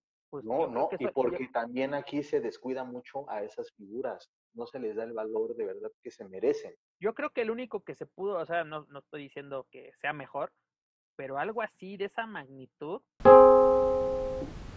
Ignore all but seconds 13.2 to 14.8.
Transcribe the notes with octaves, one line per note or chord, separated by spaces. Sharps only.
C4 G#4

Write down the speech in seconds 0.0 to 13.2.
Pues no, no, y porque también aquí se descuida mucho a esas figuras. No se les da el valor de verdad que se merecen. Yo creo que el único que se pudo, o sea, no, no estoy diciendo que sea mejor, pero algo así de esa magnitud,